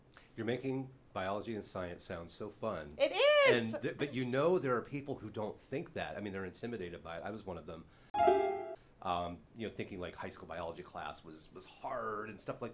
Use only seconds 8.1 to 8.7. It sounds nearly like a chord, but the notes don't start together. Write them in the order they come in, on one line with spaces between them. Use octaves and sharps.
G#5 F5 E5 G4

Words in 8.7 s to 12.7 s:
Um, you know, thinking like high school biology class was was hard and stuff like